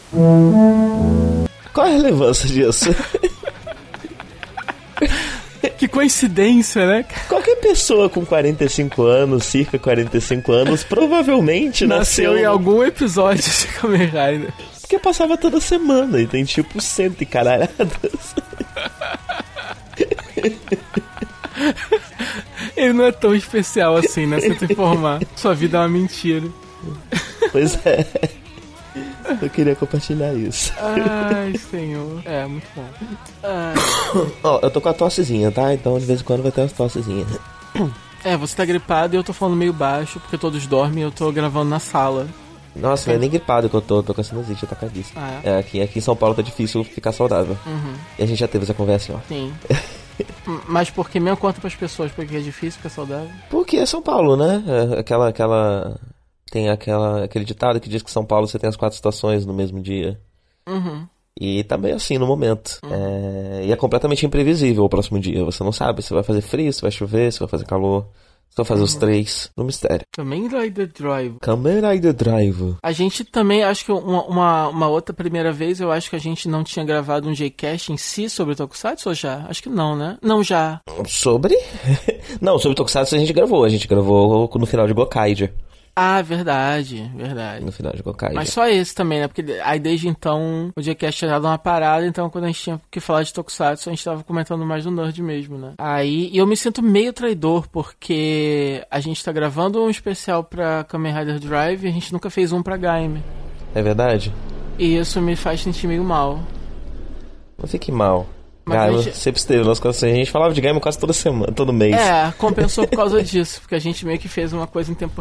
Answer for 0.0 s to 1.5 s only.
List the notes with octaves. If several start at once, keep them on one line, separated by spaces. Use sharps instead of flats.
E3
A3
E2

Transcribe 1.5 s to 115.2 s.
Qual a relevância disso? que coincidência, né? Qualquer pessoa com 45 anos, circa 45 anos, provavelmente nasceu, nasceu em algum episódio de Kamen Rider. Porque passava toda semana e tem tipo cento e caralhadas. Ele não é tão especial assim, né? Se tu informar. Sua vida é uma mentira. Pois é. Eu queria compartilhar isso. Ai, senhor. É, muito bom. Ó, oh, eu tô com a tossezinha, tá? Então de vez em quando vai ter umas tossezinhas. É, você tá gripado e eu tô falando meio baixo porque todos dormem e eu tô gravando na sala. Nossa, não é nem gripado que eu tô, tô com sinusite atacadíssima. Ah, é? é, aqui, aqui em São Paulo tá difícil ficar saudável. Uhum. E a gente já teve essa conversa, ó. Sim. Mas porque mesmo conta pras pessoas porque é difícil ficar saudável? Porque é São Paulo, né? É aquela, aquela. Tem aquela, aquele ditado que diz que São Paulo você tem as quatro estações no mesmo dia. Uhum. E tá meio assim no momento. Uhum. É... E é completamente imprevisível o próximo dia. Você não sabe se vai fazer frio, se vai chover, se vai fazer calor. Só fazer os três no mistério. Kamen Rider Drive. Kamen Rider Drive. A gente também, acho que uma, uma, uma, outra primeira vez, eu acho que a gente não tinha gravado um J-Cast em si sobre o Tokusatsu ou já? Acho que não, né? Não, já. Sobre? não, sobre o Tokusatsu a gente gravou. A gente gravou no final de Gokaiger. Ah, verdade, verdade. No final de Gokai. Mas só esse também, né? Porque aí desde então o Jcast tinha dado uma parada, então quando a gente tinha que falar de Tokusatsu, a gente tava comentando mais do Nerd mesmo, né? Aí, e eu me sinto meio traidor, porque a gente tá gravando um especial pra Kamen Rider Drive e a gente nunca fez um pra Gaime. É verdade? E isso me faz sentir meio mal. Não fique mal. Mas gente- sempre esteve nas coisas. A gente falava de Gaimo quase toda semana, todo mês. É, compensou por causa disso, porque a gente meio que fez uma coisa em tempo